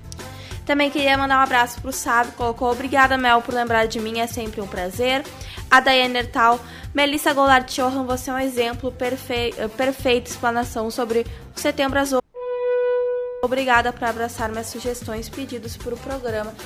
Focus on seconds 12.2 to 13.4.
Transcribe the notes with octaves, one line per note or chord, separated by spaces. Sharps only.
B4